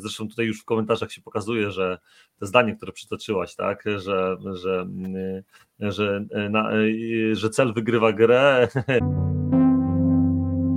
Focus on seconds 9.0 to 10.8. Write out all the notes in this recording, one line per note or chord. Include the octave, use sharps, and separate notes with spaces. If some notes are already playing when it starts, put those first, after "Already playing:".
Already playing: F#2 D3 B3
F#2
E3 C4
F#2